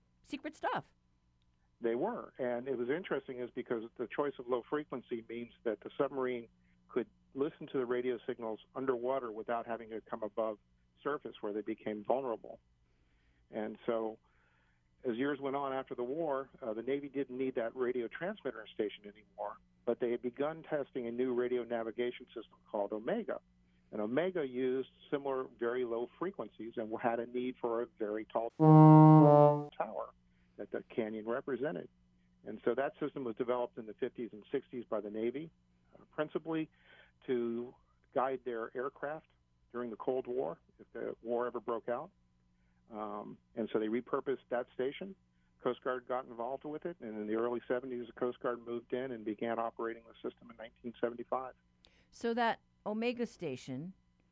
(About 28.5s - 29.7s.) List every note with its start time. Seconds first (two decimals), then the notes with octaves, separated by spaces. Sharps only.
28.61 D#3
29.21 D3